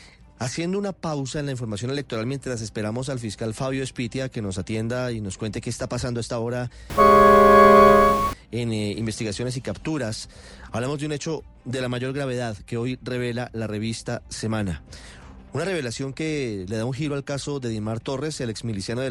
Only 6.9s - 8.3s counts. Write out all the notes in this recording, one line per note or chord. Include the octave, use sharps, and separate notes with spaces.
C#3 G#3 G4 G#4 C#6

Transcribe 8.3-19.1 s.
en eh, investigaciones y capturas, hablamos de un hecho de la mayor gravedad que hoy revela la revista Semana. Una revelación que le da un giro al caso de Dimar Torres, el exmiliciano de